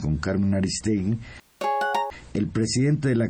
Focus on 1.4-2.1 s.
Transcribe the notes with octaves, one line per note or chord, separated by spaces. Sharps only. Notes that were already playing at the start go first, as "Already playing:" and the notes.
G#4 C#5
F#5
A#5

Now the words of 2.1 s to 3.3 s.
el presidente de la